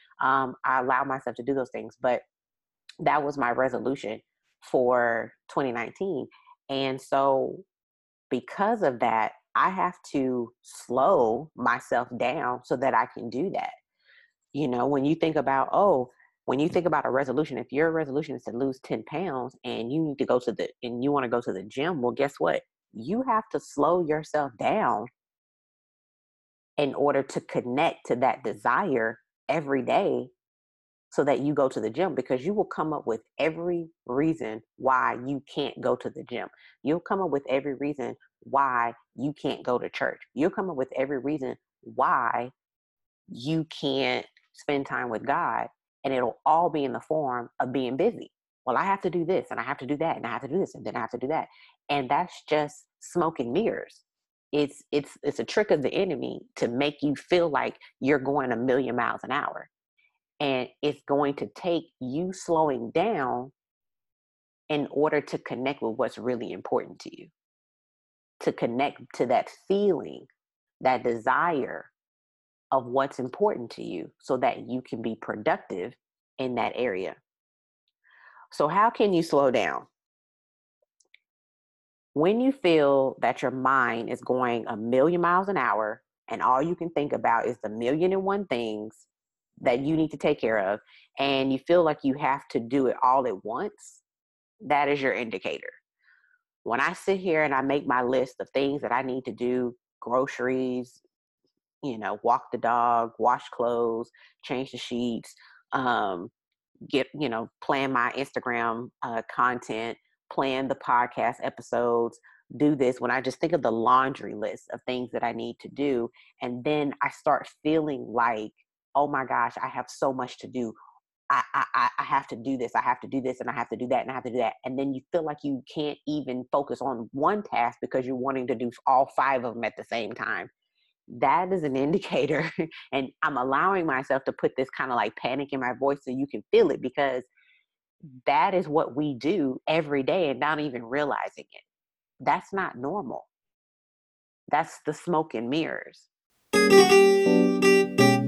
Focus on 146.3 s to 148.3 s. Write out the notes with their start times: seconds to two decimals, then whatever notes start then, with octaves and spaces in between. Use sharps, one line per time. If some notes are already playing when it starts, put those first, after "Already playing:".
146.54 G3 A#3 C#4 G#4
146.70 G4
146.78 F#4
146.90 G4
147.26 F#3 B3 D4
147.62 G4
147.98 B2 G#3 C#4 G4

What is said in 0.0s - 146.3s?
um, I allow myself to do those things. But that was my resolution for 2019. And so because of that, I have to slow myself down so that I can do that. You know, when you think about, oh, when you mm. think about a resolution, if your resolution is to lose 10 pounds and you need to go to the and you want to go to the gym, well, guess what? You have to slow yourself down in order to connect to that desire every day so that you go to the gym because you will come up with every reason why you can't go to the gym. You'll come up with every reason why you can't go to church. You'll come up with every reason why you can't spend time with God and it'll all be in the form of being busy. Well, I have to do this and I have to do that and I have to do this and then I have to do that. And that's just smoke and mirrors. It's it's it's a trick of the enemy to make you feel like you're going a million miles an hour. And it's going to take you slowing down in order to connect with what's really important to you. To connect to that feeling, that desire of what's important to you so that you can be productive in that area. So, how can you slow down? When you feel that your mind is going a million miles an hour and all you can think about is the million and one things that you need to take care of, and you feel like you have to do it all at once, that is your indicator. When I sit here and I make my list of things that I need to do groceries, you know, walk the dog, wash clothes, change the sheets, um, get, you know, plan my Instagram uh, content, plan the podcast episodes, do this. When I just think of the laundry list of things that I need to do, and then I start feeling like, oh my gosh, I have so much to do. I, I, I have to do this, I have to do this, and I have to do that, and I have to do that. And then you feel like you can't even focus on one task because you're wanting to do all five of them at the same time that is an indicator and i'm allowing myself to put this kind of like panic in my voice so you can feel it because that is what we do every day and not even realizing it. That's not normal. That's the smoke and mirrors.